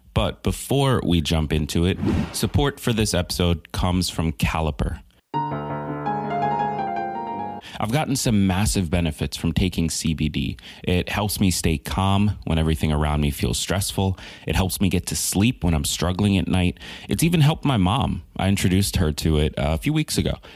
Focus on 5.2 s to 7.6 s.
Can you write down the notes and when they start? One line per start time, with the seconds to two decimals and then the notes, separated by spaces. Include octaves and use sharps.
5.34 D3 A#5
5.51 D2
5.70 D2
5.88 D3
6.06 G#3 G#5
6.24 G#3
6.30 F5
6.42 D2 G#5
6.51 A#5
6.59 G#3 G#5
6.79 F3 G5
6.87 F5
6.96 F3 G5
7.15 A#3 A#5
7.27 A#5
7.33 G2
7.39 G#5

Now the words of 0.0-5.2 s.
But before we jump into it, support for this episode comes from Caliper.